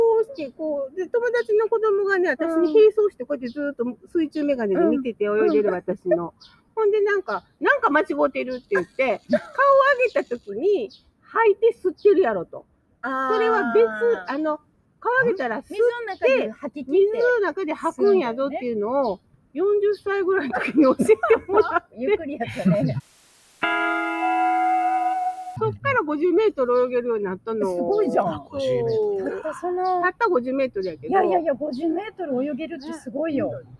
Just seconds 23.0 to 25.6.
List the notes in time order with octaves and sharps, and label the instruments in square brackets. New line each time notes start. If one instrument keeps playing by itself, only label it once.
[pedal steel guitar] E4 G#4 F5
[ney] F#5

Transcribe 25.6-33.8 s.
そっから50メートル泳げるようになったの。すごいじゃんそう50メーたったそのたった50メートルやけど。いやいやいや、50メートル泳げるってすごいよ。